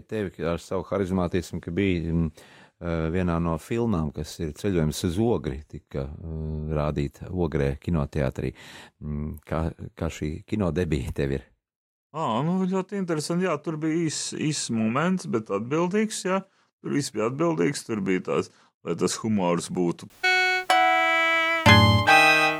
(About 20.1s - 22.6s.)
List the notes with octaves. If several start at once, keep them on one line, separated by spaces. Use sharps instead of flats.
F#4
E4 F#5
F#2 A2 D4 G#4 C6
D#3 E5 G5 G#5 D#6 G6